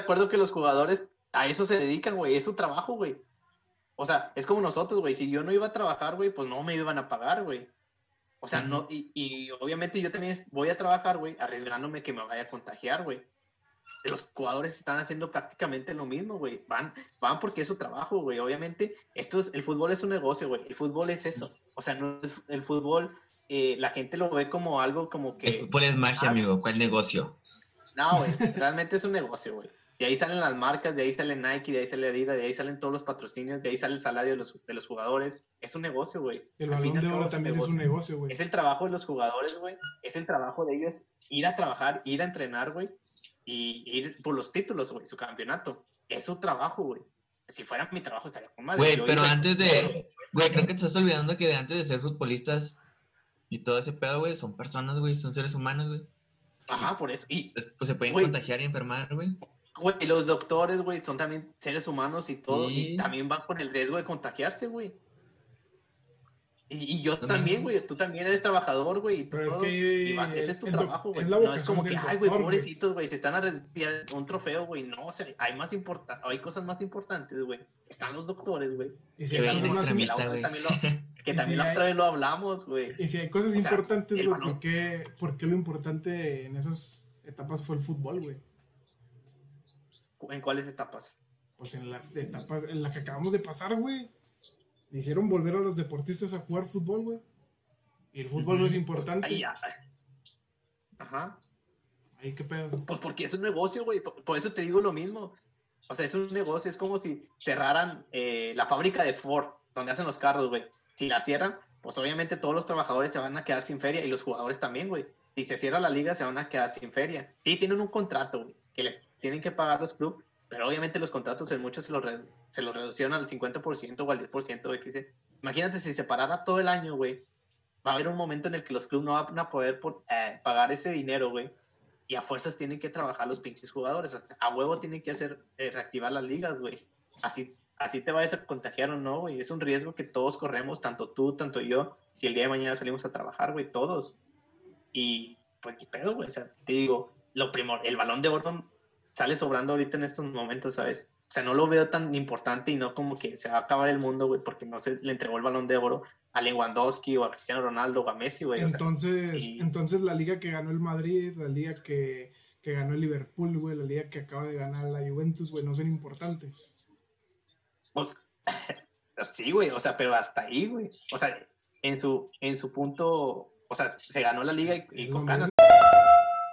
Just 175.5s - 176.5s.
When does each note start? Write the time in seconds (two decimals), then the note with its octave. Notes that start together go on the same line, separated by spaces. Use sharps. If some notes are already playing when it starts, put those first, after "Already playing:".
175.59 E5
175.70 F5
175.81 E6
175.93 F5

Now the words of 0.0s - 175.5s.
acuerdo que los jugadores a eso se dedican, güey? Es su trabajo, güey. O sea, es como nosotros, güey. Si yo no iba a trabajar, güey, pues no me iban a pagar, güey. O sea, no, y, y obviamente yo también voy a trabajar, güey, arriesgándome que me vaya a contagiar, güey. Los jugadores están haciendo prácticamente lo mismo, güey. Van, van porque es su trabajo, güey. Obviamente, esto es, el fútbol es un negocio, güey. El fútbol es eso. O sea, no es, el fútbol, eh, la gente lo ve como algo como que. El fútbol es magia, Ah. amigo. ¿Cuál negocio? No, güey, realmente es un negocio, güey. De ahí salen las marcas, de ahí sale Nike, de ahí sale Adidas, de ahí salen todos los patrocinios, de ahí sale el salario de los, de los jugadores. Es un negocio, güey. El balón al de oro también es un negocio, güey. Es el trabajo de los jugadores, güey. Es el trabajo de ellos ir a trabajar, ir a entrenar, güey. Y ir por los títulos, güey, su campeonato. Es su trabajo, güey. Si fuera mi trabajo estaría con madre. Güey, pero antes de. Güey, creo que te estás olvidando que de antes de ser futbolistas y todo ese pedo, güey, son personas, güey, son seres humanos, güey. Ajá, por eso. Y, Después se pueden contagiar y enfermar, güey. Güey, los doctores, güey, son también seres humanos y todo. Sí. Y también van con el riesgo de contagiarse, güey. Y, y yo también, güey, tú también eres trabajador, güey. Pero es que y vas- ese es tu trabajo, güey. No es como que, ay, güey, pobrecitos, güey, se están a un trofeo, güey. No, o sea, hay más importa hay cosas más importantes, güey. Están los doctores, güey. Y si Qué hay cosas más Que también Que si la hay- otra vez lo hablamos, güey. Y si hay cosas O sea, importantes, güey. ¿por qué, por qué lo importante en esas etapas fue el fútbol, güey? ¿En cuáles etapas? Pues en las etapas, en la que acabamos de pasar, güey. Hicieron volver a los deportistas a jugar fútbol, güey. Y el fútbol no es importante. Ahí ya. Ajá. Ahí qué pedo. Pues porque es un negocio, güey. Por, por eso te digo lo mismo. O sea, es un negocio. Es como si cerraran eh, la fábrica de Ford, donde hacen los carros, güey. Si la cierran, pues obviamente todos los trabajadores se van a quedar sin feria y los jugadores también, güey. Si se cierra la liga, se van a quedar sin feria. Sí, tienen un contrato, güey, que les tienen que pagar los clubes, pero obviamente los contratos en muchos se los, se los reducieron al 50% o al 10%, güey. que dice- Imagínate si se parara todo el año, güey. Va a haber un momento en el que los clubes no van a poder eh, pagar ese dinero, güey y a fuerzas tienen que trabajar los pinches jugadores. A huevo tienen que hacer eh, reactivar las ligas, güey. Así, así te vayas a contagiar o no, güey. Es un riesgo que todos corremos, tanto tú, tanto yo, si el día de mañana salimos a trabajar, güey, todos. Y pues ni pedo, güey. Te digo, lo primor, el balón de oro sale sobrando ahorita en estos momentos, ¿sabes? sea, no lo veo tan importante y no como que se va a acabar el mundo, güey, porque no se le entregó el balón de oro a Lewandowski o a Cristiano Ronaldo o a Messi, güey. Entonces, y- entonces la liga que ganó el Madrid, la liga que, que ganó el Liverpool, güey, la liga que acaba de ganar la Juventus, güey, no son importantes. o- pues, sí, güey, o sea, pero hasta ahí, güey. O sea, en su, en su punto, o sea, se ganó la liga y, y Es con ganas,